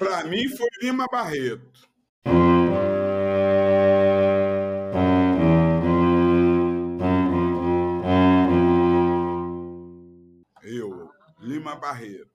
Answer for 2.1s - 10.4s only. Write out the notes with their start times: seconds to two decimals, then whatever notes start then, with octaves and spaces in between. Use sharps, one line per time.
2.26 F2
2.70 G2
4.93 F#2
5.37 E2
5.81 F2
7.00 F#2
7.30 F2
7.59 F2
8.03 F#2
8.48 F2